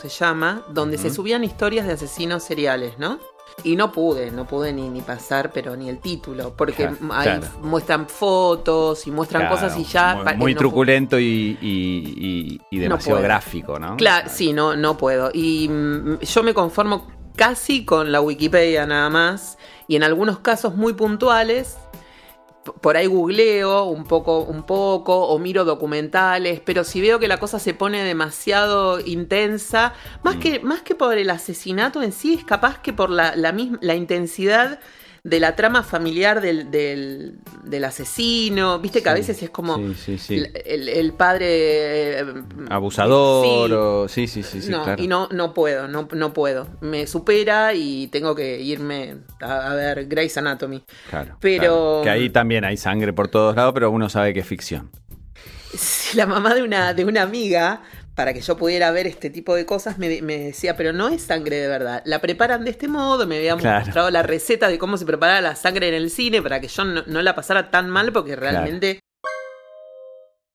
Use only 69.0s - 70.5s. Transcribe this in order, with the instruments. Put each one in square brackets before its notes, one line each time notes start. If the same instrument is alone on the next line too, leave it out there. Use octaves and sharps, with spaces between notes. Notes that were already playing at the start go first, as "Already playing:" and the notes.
[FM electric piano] C5 D#5 [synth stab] C#6 G6 C7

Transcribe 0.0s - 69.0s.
se llama, donde se subían historias de asesinos seriales, ¿no? Y no pude, no pude ni, ni pasar, pero ni el título, porque Claro, ahí claro. muestran fotos y muestran Claro, cosas y ya... Muy, pa- muy no pu- truculento y, y- y- y demasiado gráfico, ¿no? Claro, sí, no, no puedo. Y mm, yo me conformo casi con la Wikipedia nada más. Y en algunos casos muy puntuales, por ahí googleo un poco, un poco, o miro documentales, pero si veo que la cosa se pone demasiado intensa, más, que, más que por el asesinato en sí, es capaz que por la, la, misma, la intensidad de la trama familiar del, del, del asesino. Viste que a veces es como sí, sí, sí. El, padre... Abusador Sí. o... Sí, sí, sí, sí, no, claro. y no, no puedo, no, no puedo. Me supera y tengo que irme a, a ver Grey's Anatomy. Claro, Pero- claro. Que ahí también hay sangre por todos lados, pero uno sabe que es ficción. La mamá de una, de una amiga, para que yo pudiera ver este tipo de cosas, me, me decía, pero no es sangre de verdad. La preparan de este modo, me había Claro. mostrado la receta de cómo se preparaba la sangre en el cine para que yo no, no la pasara tan mal, porque realmente...